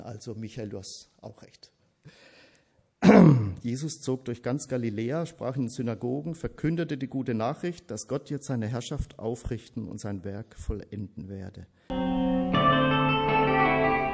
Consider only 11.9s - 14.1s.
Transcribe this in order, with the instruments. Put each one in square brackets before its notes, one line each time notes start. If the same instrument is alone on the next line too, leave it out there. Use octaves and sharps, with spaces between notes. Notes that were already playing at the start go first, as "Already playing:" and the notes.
Already playing: [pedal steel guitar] F#3 C4
D3 A3 C4 D5
C5
A4
A4
D3 A3 C4 A4
A4
G4
F#4
E4
G4